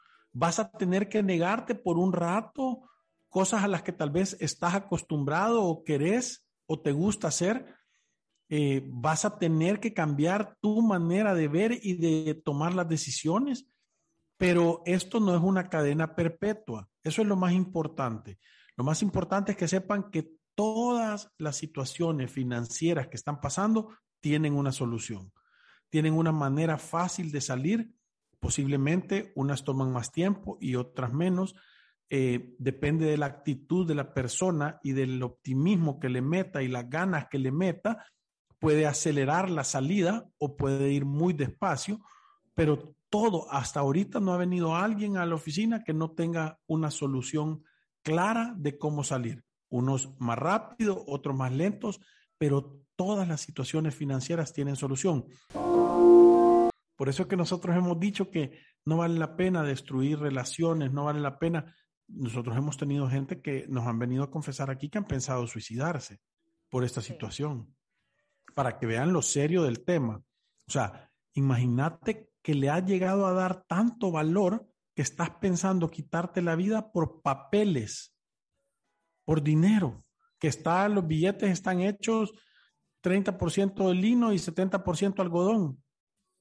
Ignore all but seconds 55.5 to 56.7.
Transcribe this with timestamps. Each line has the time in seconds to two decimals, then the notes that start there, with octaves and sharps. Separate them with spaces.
55.54 G#2 D3 F4 C#6
55.73 F3 G3 A#3
55.89 F3
56.20 F3
56.33 C4
56.46 F#4 G4